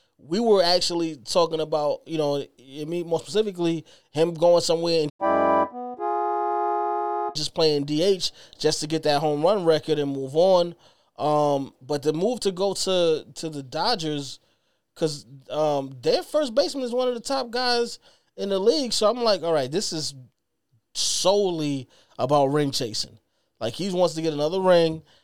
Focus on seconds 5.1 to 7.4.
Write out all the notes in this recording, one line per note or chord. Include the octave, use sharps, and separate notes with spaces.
F#2 G#3 E4 D5 G5 B5
B3
F4 G#4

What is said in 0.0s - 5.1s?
We were actually talking about, you know, I mean more specifically him going somewhere and